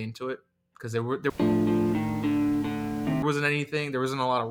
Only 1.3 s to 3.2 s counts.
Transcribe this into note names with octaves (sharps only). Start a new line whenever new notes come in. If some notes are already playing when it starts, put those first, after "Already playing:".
A2 F3 A3 D4
F3
D#3
D3
D3
C3 D#3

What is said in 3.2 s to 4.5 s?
wasn't anything, there wasn't a lot of